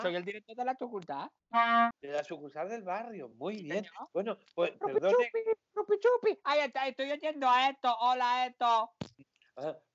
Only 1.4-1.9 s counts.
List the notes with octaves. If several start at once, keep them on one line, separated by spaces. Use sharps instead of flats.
A#3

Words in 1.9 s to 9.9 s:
De la sucursal del barrio. Muy bien. señor. Bueno, pues Rupi perdone. chupi, rupi chupi. Ahí está, estoy oyendo a esto. Hola, esto. Ah,